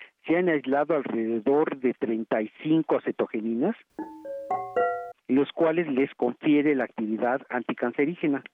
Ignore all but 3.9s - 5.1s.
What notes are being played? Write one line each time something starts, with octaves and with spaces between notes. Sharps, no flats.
D#4
C#5
G4 F#5
B4 F5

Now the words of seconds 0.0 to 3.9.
Se han aislado alrededor de 35 acetogeninas,